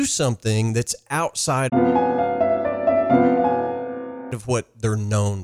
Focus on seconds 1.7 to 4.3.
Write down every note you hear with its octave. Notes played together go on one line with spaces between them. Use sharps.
C3 F3 B3 F5
G#5
F5
E5
D5
E5
C3 F3 B3 F5
F5
G#5